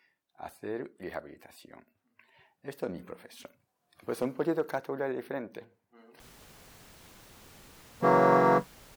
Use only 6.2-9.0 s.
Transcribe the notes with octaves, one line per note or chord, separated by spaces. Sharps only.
C#3 E3 F#3 A#3